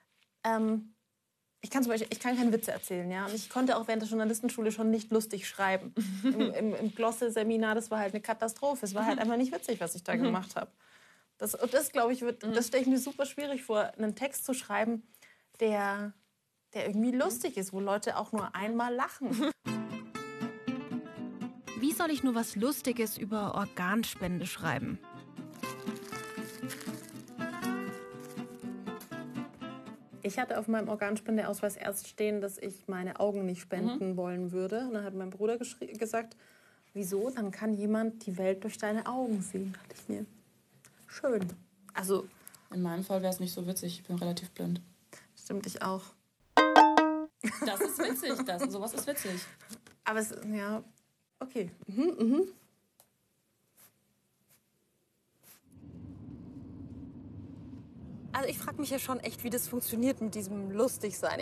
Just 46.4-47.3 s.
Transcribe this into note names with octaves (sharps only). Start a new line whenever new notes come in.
D#4 C5
D#4 G5 A5
D#4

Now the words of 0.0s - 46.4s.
Ähm, ich kann zum Beispiel, ich kann keine Witze erzählen, ja. Und ich konnte auch während der Journalistenschule schon nicht lustig schreiben. Im, im, im Glosse-Seminar, das war halt eine Katastrophe. Es war halt einfach nicht witzig, was ich da gemacht habe. Das, und das, glaube ich, wird, mhm. das stelle ich mir super schwierig vor, einen Text zu schreiben, der, der irgendwie lustig ist, wo Leute auch nur einmal lachen. Wie soll ich nur was Lustiges über Organspende schreiben? Ich hatte auf meinem Organspendeausweis erst stehen, dass ich meine Augen nicht spenden mhm. wollen würde. Und dann hat mein Bruder gesagt, wieso? Dann kann jemand die Welt durch deine Augen sehen. Da dachte ich mir, schön. Also in meinem Fall wäre es nicht so witzig. Ich bin relativ blind. Stimmt, ich auch.